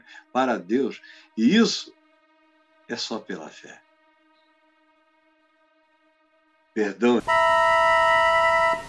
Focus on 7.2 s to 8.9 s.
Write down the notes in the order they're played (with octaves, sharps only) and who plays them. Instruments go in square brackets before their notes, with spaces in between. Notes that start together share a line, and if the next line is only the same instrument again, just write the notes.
[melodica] E5 A#5 B5